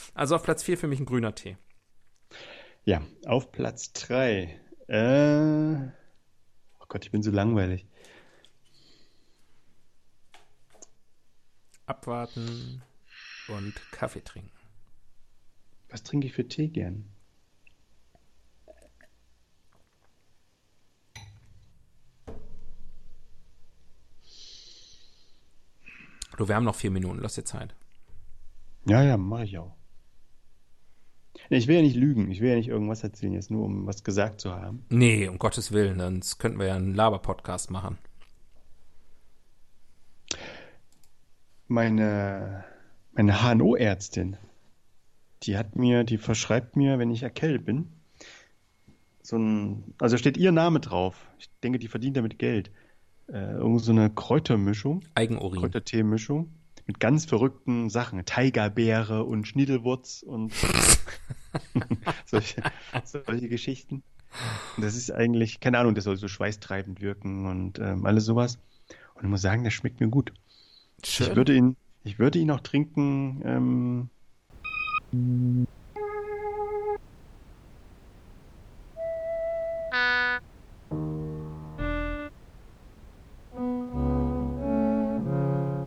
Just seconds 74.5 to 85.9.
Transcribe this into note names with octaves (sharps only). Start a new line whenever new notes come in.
D#6
B2
G#4
E5
B3
D#2 D#3
E1 D4
B3
C#2 B3
A3 C#4
C#3 F3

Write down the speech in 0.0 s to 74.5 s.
Also auf Platz vier für mich ein grüner Tee. Ja, auf Platz drei. Äh, oh Gott, ich bin so langweilig. Abwarten und Kaffee trinken. Was trinke ich für Tee gern? Du, wir haben noch vier Minuten, lass dir Zeit. Ja, ja, mache ich auch. Ich will ja nicht lügen. Ich will ja nicht irgendwas erzählen, jetzt nur um was gesagt zu haben. Nee, um Gottes Willen, sonst könnten wir ja einen Laber-Podcast machen. Meine, meine HNO-Ärztin, die hat mir, die verschreibt mir, wenn ich erkältet bin, so ein, also steht ihr Name drauf. Ich denke, die verdient damit Geld. Äh, irgend so eine Kräutermischung, Eigenurin. Kräutertee-Mischung mit ganz verrückten Sachen. Tigerbeere und Schniedelwurz und solche, solche Geschichten. Und das ist eigentlich, keine Ahnung, das soll so schweißtreibend wirken und ähm, alles sowas. Und ich muss sagen, das schmeckt mir gut. Schön. Ich würde ihn, ich würde ihn auch trinken, ähm,